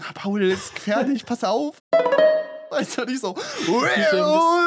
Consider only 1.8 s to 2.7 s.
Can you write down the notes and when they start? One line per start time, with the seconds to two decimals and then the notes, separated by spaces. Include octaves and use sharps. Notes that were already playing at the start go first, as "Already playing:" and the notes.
1.93 E5
1.99 B4
2.06 B5
2.12 C#5
2.18 D#5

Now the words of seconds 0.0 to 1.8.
Paul, das ist gefährlich, pass auf.